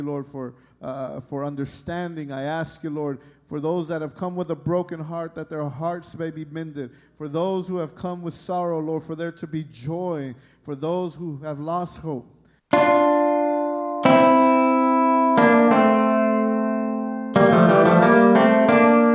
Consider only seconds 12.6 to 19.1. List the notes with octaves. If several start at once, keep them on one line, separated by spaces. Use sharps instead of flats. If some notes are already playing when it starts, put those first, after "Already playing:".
D4 F4
C4 E4
A#3 D4
A3 C4
G3 A#3
F3 A3
E3 G3
F3 A3
G3 A#3
A3 C4
A#3 D4